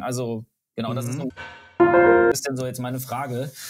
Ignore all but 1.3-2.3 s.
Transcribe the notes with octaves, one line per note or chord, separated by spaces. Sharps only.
F4
C5
A#4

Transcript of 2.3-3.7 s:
bisschen so jetzt meine Frage.